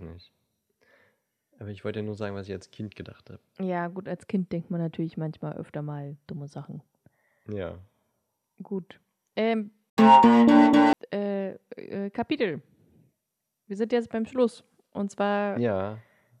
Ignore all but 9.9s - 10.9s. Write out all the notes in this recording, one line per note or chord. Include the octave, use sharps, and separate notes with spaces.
C3 A3
A#2 A#3
A2 D4
A2 D4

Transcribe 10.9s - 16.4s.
äh, äh, Kapitel. Wir sind jetzt beim Schluss. Und zwar Ja.